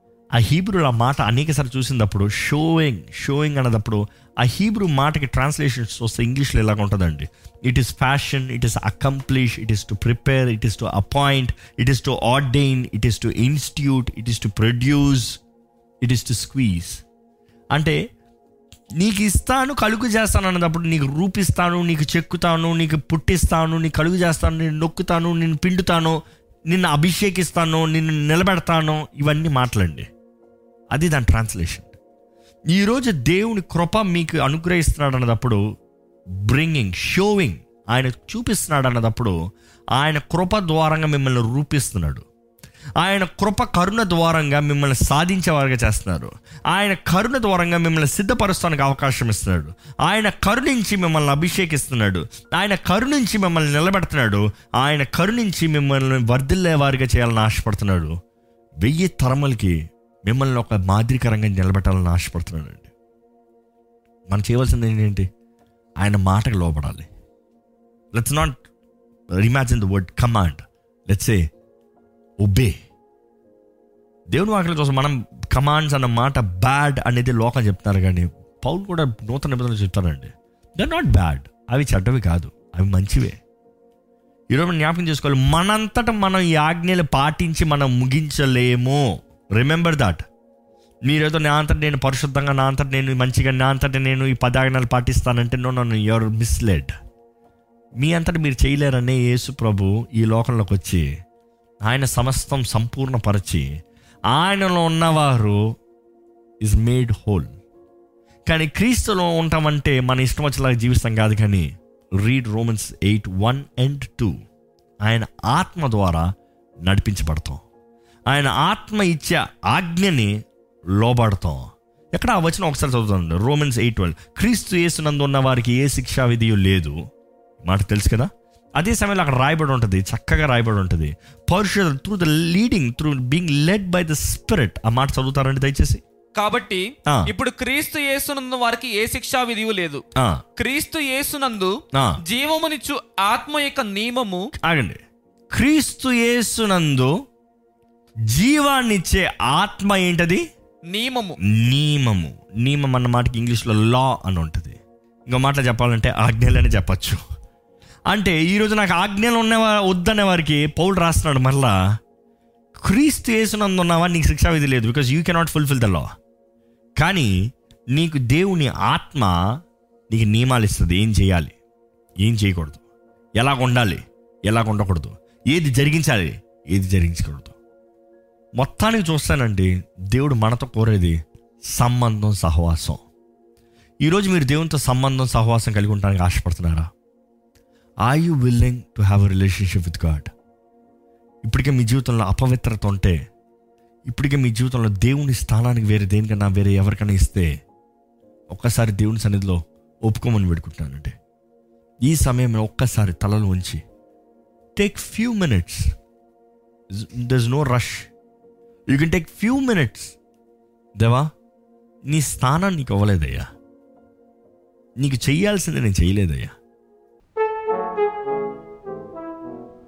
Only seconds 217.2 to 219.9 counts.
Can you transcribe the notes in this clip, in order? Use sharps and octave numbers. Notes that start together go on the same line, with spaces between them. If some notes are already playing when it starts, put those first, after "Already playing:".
A4
A2 F#3 A#3 A4
G#4
C#3 E3 A3 G#4
G#2 E3 A3 C4 G4
E4
B2 F#3 A#3